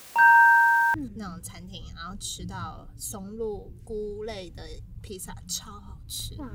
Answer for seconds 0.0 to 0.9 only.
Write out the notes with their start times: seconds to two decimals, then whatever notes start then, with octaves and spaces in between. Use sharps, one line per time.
0.16 A#5 G6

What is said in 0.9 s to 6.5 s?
那种餐厅，然后吃到松露菇类的披萨，超好吃。